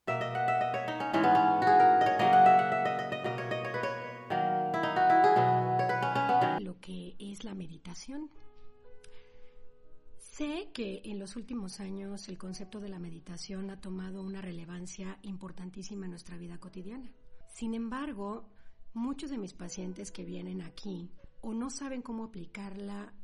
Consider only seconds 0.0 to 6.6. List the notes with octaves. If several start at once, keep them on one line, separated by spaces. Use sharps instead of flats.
B2 A#3 E5
D#5
F#5
E5
D#5
C#5
D#4
C#4
G#2 E3 G#3 C#4
B3
C#4
F#4
G#4
A#4
D#5
C#5
C#3 F#3 A#3 D#5
F#5
E5
F#5
E5
D#5
D#5
D#5
B2 A#3 D#5
C#5
D#5
C#5
B4
C#5
D#3 F#3 A#3
E4
D#4
F#4
E4
G#4
B2 F#3 B3
C#5
B4
C#4
C#4
B3
D#3 F#3 C#4